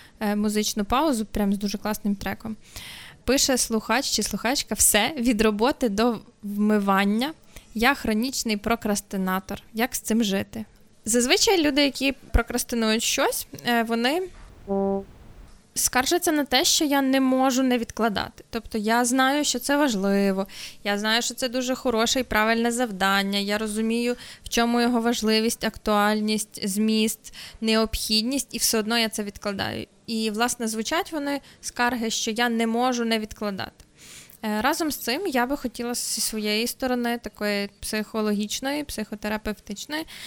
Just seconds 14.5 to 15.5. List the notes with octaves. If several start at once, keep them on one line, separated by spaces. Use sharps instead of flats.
G3